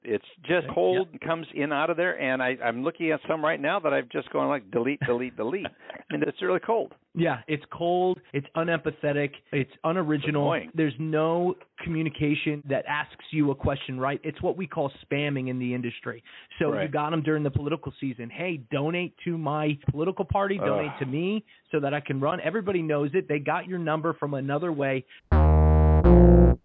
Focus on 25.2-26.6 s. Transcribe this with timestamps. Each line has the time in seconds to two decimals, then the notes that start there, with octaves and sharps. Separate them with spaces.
25.32 D#2
26.04 B1 F3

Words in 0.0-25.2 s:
It's just cold and comes in out of there, and I, I'm looking at some right now that I've just gone like delete, delete, delete, and it's really cold. Yeah, it's cold, it's unempathetic, it's unoriginal. There's no communication that asks you a question right. It's what we call spamming in the industry. So Right. you got them during the political season. Hey, donate to my political party, donate Ugh. to me so that I can run. Everybody knows it. They got your number from another way.